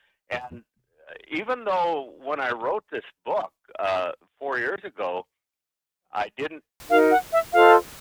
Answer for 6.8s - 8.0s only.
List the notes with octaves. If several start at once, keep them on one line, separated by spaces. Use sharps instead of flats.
D#4 F#4 A#4 F5
F#5
E5
F4 A4 C5 D#5 F5